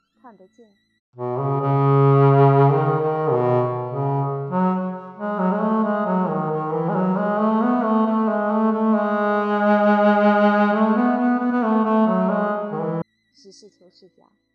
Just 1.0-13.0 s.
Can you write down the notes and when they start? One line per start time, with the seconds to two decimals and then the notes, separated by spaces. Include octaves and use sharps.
1.16 B2
1.38 C#3
1.60 C#3
2.71 D#3
3.01 D#3
3.31 B2
3.90 C#3
4.50 F#3
5.17 G#3
5.39 F#3
5.51 G#3
5.61 A3
5.84 G#3
6.06 F#3
6.29 D#3
6.51 D#3
6.73 E3
6.89 G#3
6.95 F#3
7.17 G#3
7.39 A3
7.62 B3
7.84 A3
8.06 A3
8.28 G#3
8.51 A3
8.72 A3
8.96 G#3
10.73 A3
10.96 B3
11.17 B3
11.39 B3
11.52 B3
11.63 A3
11.84 A3
12.07 F#3
12.29 G#3
12.72 D#3
12.81 E3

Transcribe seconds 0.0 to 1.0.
看得见。